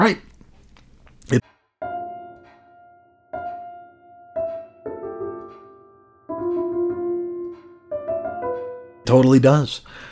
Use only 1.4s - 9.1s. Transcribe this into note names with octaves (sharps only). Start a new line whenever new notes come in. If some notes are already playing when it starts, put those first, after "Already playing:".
F5
F5
E5
A4
G4
G4
E4
F4
E4
F4
F4
D5
E5
F5
B4